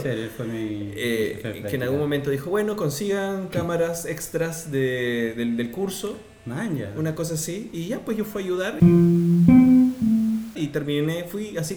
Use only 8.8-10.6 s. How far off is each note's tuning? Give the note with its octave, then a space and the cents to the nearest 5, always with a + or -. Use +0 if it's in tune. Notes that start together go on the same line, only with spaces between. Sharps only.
F3 -35
C4 -45
A3 +10